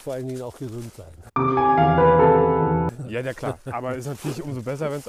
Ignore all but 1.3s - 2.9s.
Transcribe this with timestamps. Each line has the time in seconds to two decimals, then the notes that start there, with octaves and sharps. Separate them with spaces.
1.36 C3 D6
1.57 G#5
1.77 E2 F5
1.98 B4
2.18 C3 A4
2.60 E2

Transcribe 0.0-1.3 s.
vor allen Dingen auch gesund sein.